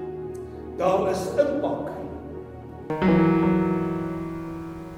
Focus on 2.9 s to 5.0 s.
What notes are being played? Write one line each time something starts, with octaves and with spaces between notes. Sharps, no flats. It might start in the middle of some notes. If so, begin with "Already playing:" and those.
Already playing: D#3
F#3
E3
F#3